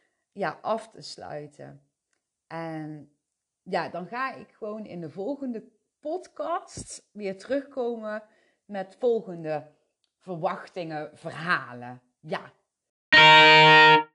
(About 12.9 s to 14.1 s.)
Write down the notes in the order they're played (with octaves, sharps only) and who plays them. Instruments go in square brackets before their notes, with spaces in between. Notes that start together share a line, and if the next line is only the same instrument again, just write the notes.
[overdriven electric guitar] D#4 A#4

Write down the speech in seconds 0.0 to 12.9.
ja, af te sluiten. En ja, dan ga ik gewoon in de volgende podcast weer terugkomen met volgende verwachtingen, verhalen. Ja,